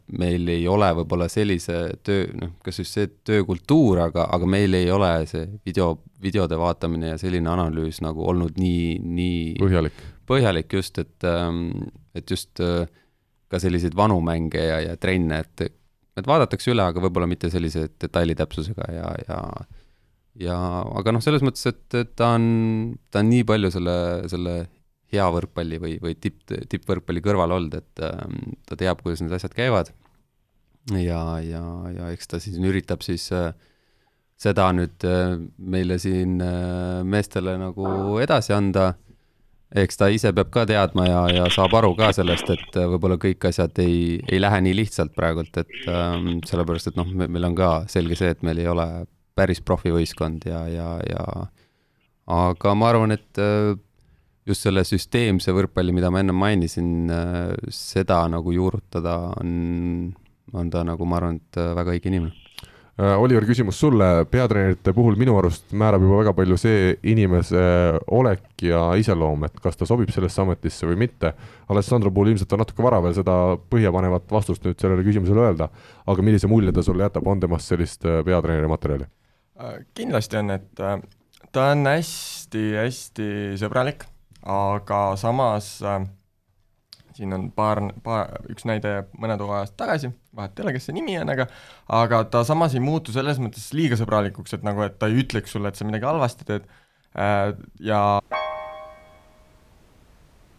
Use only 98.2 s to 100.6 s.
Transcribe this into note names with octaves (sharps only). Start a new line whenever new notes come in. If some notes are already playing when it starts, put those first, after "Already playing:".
D#5 F5 G5 A5 C6 C#6